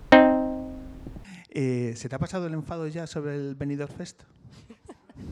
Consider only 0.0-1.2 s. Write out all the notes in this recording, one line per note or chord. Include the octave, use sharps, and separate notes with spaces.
C4 D#4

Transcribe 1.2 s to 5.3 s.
Eh, ¿Se te ha pasado el enfado ya sobre el Benidorm Fest?